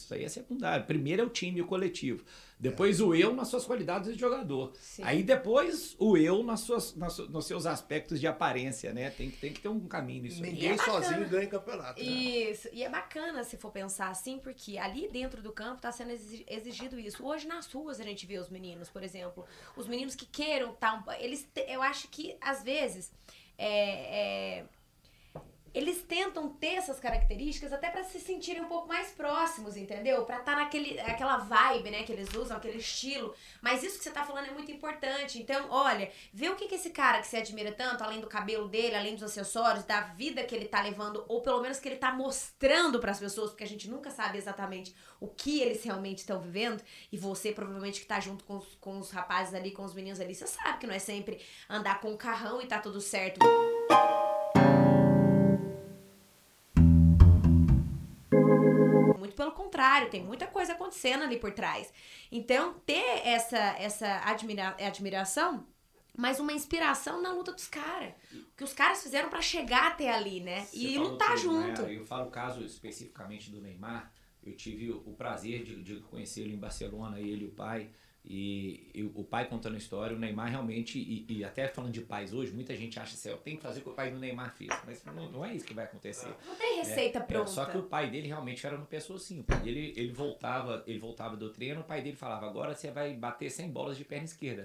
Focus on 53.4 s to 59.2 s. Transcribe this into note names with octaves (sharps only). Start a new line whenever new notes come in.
A#4 A#5
D5 D#5 G5 G#5 B5 C6
E2 G2 C#3 G3
E2
F2
E2
C2
D#3 G#3 B3 C4 G#4 C5